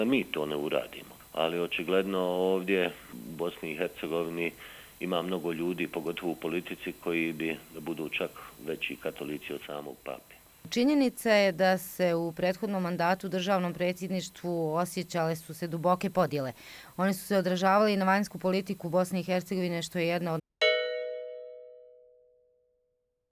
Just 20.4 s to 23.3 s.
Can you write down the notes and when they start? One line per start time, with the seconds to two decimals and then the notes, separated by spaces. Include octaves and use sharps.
20.61 A4 B4 D#5 C#7 F7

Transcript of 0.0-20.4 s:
mi to ne uradimo. Ali očigledno ovdje u Bosni i Hercegovini ima mnogo ljudi, pogotovo u politici, koji bi da budu čak veći katolici od samog papi. Činjenica je da se u prethodnom mandatu državnom predsjedništvu osjećale su se duboke podjele. One su se odražavali na vanjsku politiku Bosne i Hercegovine, što je jedna od